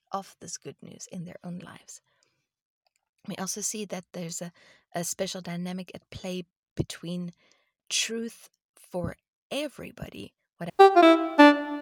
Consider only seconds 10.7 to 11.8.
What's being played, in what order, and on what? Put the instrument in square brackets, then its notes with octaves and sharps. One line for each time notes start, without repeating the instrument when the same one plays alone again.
[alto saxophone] G4
F4
E4
D4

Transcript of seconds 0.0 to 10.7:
of this good news in their own lives. We also see that there's a, a special dynamic at play between truth for everybody. What